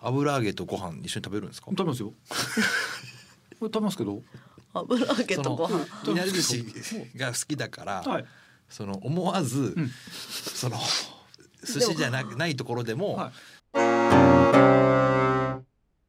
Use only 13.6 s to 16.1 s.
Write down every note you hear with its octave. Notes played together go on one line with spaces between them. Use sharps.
A#2 A#3 C#4
F#2 C3 D4
C2 C3 G3 C#4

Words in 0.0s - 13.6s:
油揚げとご飯一緒に食べるんですか？食べますよ。これ食べますけど。油揚げとご飯。いなり寿司が好きだから、はい。その思わず、ん。その寿司じゃなないところでも、はい